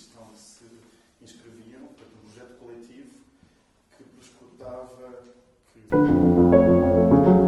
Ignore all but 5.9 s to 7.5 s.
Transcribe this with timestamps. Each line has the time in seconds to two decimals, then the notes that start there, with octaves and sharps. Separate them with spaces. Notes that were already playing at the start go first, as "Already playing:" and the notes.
5.92 D3 B4
6.08 F2
6.22 F2
6.37 F2
6.52 A3 C#5
6.67 F2
6.82 F2
6.97 A3
7.11 C#3
7.26 F#3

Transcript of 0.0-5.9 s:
estão se inscreviam, portanto, um projeto coletivo que prescrutava, que